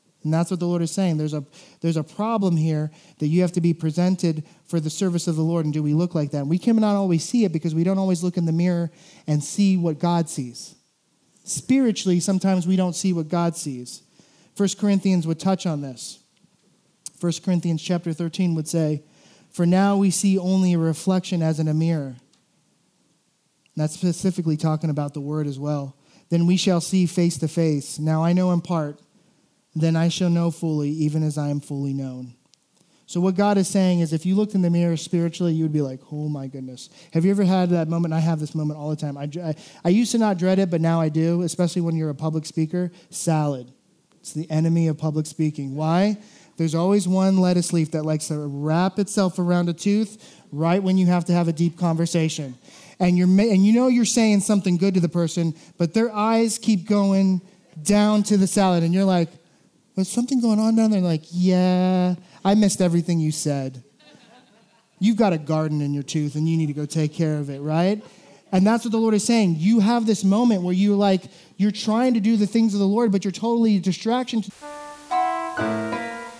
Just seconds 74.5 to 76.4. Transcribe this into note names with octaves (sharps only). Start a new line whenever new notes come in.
D4
E4 F#5 C6 E6
A2 E4 A#4 F#6
A#3 B4